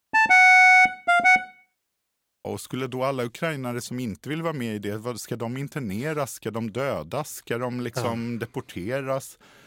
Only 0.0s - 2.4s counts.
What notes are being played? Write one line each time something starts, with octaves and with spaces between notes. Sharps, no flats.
A5
F#5
F5
F#5